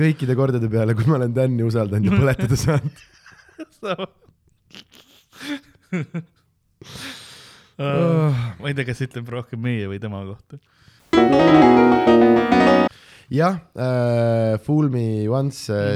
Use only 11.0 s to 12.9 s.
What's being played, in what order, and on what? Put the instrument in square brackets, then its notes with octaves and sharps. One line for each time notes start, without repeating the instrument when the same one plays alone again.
[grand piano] E4
[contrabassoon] A#2 [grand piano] F#4
[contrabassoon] C#3
[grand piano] C#4
[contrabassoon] E3 [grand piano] D#4
[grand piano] E4
[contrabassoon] D#3
[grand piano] F#4
[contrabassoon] B2 [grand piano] G#4
[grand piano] A#4
F#4
[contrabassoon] A#2 [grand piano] D#4
[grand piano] B3
A#3
[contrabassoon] F#2 [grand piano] B3
[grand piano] D#4
C#4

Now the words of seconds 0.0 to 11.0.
kõikide kordade peale, kui ma olen Tänni usaldanud ja põletada saanud. uh, ma ei tea, kas ütleb rohkem meie või tema kohta.